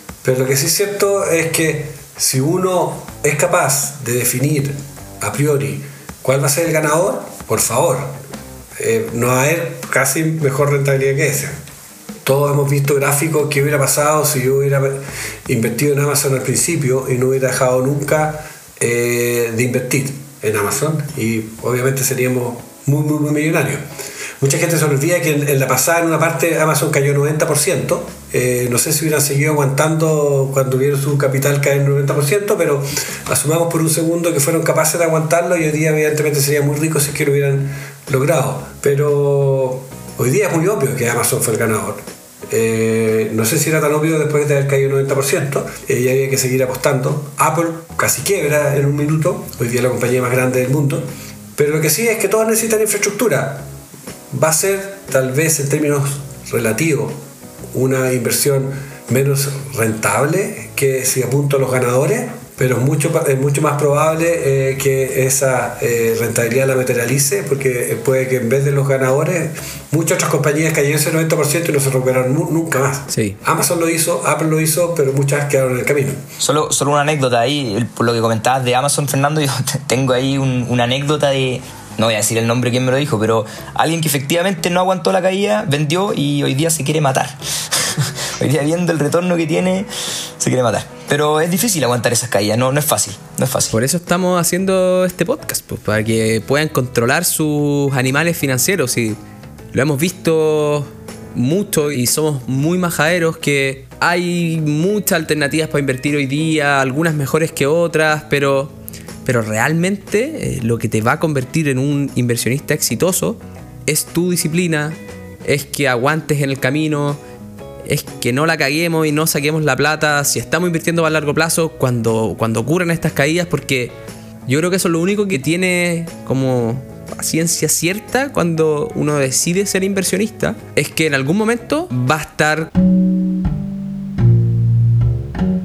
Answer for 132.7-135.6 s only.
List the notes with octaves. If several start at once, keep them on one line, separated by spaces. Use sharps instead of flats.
F#3 D#4
D3 G3
A#1 A#2
C#2
D#2 F#3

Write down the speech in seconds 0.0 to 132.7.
pero lo que sí es cierto es que si uno es capaz de definir a priori cuál va a ser el ganador, por favor, eh, no va a haber casi mejor rentabilidad que esa. Todos hemos visto gráficos que hubiera pasado si yo hubiera invertido en Amazon al principio y no hubiera dejado nunca eh, de invertir en Amazon y obviamente seríamos muy, muy, muy millonarios. Mucha gente se olvida que en, la pasada, en una parte, Amazon cayó 90%. Eh, no sé si hubieran seguido aguantando cuando vieron su capital caer 90%, pero asumamos por un segundo que fueron capaces de aguantarlo y hoy día, evidentemente, sería muy rico si es que lo hubieran logrado. Pero hoy día es muy obvio que Amazon fue el ganador. Eh, no sé si era tan obvio después de haber caído 90%, eh, y había que seguir apostando. Apple casi quiebra en un minuto, hoy día es la compañía más grande del mundo. Pero lo que sí es que todos necesitan infraestructura va a ser tal vez en términos relativos una inversión menos rentable que si apunto a los ganadores, pero es mucho, es mucho más probable eh, que esa eh, rentabilidad la materialice, porque puede que en vez de los ganadores, muchas otras compañías cayeron ese 90% y no se recuperaron nunca más. Sí. Amazon lo hizo, Apple lo hizo, pero muchas quedaron en el camino. Solo, solo una anécdota ahí, por lo que comentabas de Amazon, Fernando, yo tengo ahí una anécdota de no voy a decir el nombre quién me lo dijo, pero alguien que efectivamente no aguantó la caída, vendió y hoy día se quiere matar. hoy día viendo el retorno que tiene, se quiere matar. Pero es difícil aguantar esas caídas, no, no es fácil, no es fácil. Por eso estamos haciendo este podcast, pues, para que puedan controlar sus animales financieros. Y lo hemos visto mucho y somos muy majaderos que hay muchas alternativas para invertir hoy día, algunas mejores que otras, pero pero realmente eh, lo que te va a convertir en un inversionista exitoso es tu disciplina, es que aguantes en el camino, es que no la caguemos y no saquemos la plata si estamos invirtiendo a largo plazo cuando, cuando ocurren estas caídas, porque yo creo que eso es lo único que tiene como ciencia cierta cuando uno decide ser inversionista es que en algún momento va a estar